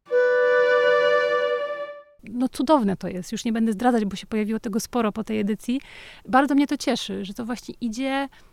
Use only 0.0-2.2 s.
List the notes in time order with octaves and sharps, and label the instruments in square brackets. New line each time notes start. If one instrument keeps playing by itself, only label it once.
[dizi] B4 [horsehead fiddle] D5